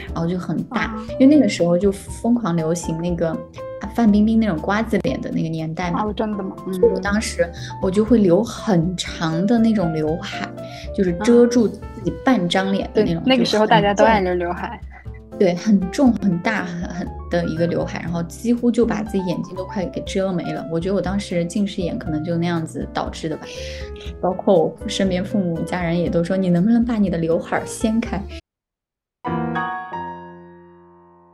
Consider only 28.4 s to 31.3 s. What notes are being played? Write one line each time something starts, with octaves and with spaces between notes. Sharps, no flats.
E2 F3 A#3 B3 F#5 B5
F#5 G5 A#5 C#6 D#6 G#6
F2 A#5